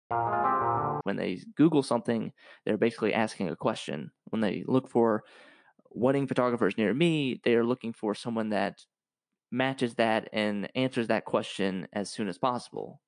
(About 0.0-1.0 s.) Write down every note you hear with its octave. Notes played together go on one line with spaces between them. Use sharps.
A#2 F5
G#3
F4
C4 G4
A#2
D3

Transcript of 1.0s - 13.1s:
When they Google something, they're basically asking a question. When they look for wedding photographers near me, they are looking for someone that matches that and answers that question as soon as possible.